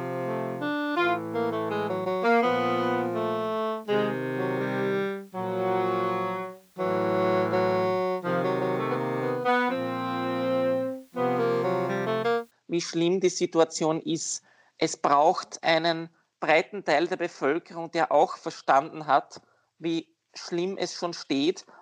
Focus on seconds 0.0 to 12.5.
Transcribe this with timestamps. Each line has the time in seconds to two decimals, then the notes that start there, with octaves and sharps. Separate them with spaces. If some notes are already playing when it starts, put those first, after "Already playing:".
Already playing: C3 F3
0.24 A3
0.60 D4
0.97 A2 E3 F4
1.34 A#3
1.52 A3
1.71 G#3
1.89 F#3
2.06 F#3
2.24 A#3
2.43 A#2 F3 B3
3.15 A3
3.88 C3 D#3 G#3
4.37 F#3
4.60 G3
5.34 A#2 F3 F#3
6.79 A2 E3 F#3
7.51 F#3
8.24 C3 D#3 F3
8.43 F#3
8.61 F#3
8.79 A3
8.89 B3
8.96 A#3
9.21 B3
9.45 B3
9.69 A#2 F3 C4
11.15 C3 F3 B3
11.39 A#3
11.63 F#3
11.88 G3
12.06 A3
12.24 A#3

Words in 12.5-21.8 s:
wie schlimm die Situation ist. Es braucht einen breiten Teil der Bevölkerung, der auch verstanden hat, wie schlimm es schon steht